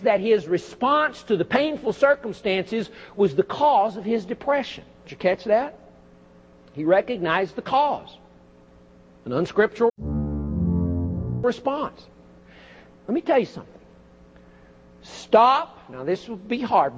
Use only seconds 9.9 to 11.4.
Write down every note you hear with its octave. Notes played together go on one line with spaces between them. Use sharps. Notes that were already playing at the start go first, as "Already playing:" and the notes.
D2
F2
B1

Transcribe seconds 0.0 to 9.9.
that his response to the painful circumstances was the cause of his depression. Did you catch that? He recognized the cause. An unscriptural